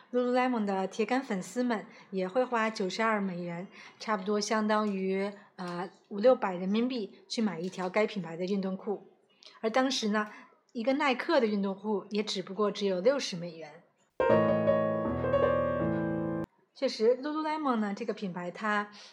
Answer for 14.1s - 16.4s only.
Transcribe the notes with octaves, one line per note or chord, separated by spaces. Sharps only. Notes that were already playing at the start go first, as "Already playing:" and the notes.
A#4 C5
A2 E3 C#5 D#5
C#5 D#5
C#5 D#5
E2 B2
C5
C#5
C5 D5
A2 E3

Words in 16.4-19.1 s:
确实，Lululemon 呢这个品牌，它